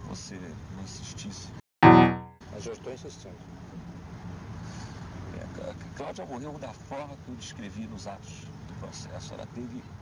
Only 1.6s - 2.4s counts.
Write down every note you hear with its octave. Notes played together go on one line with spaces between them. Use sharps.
E2 B2 F#3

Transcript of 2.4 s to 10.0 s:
Mas eu estou insistindo. Cláudia morreu da forma que eu descrevi nos atos do processo. Ela teve,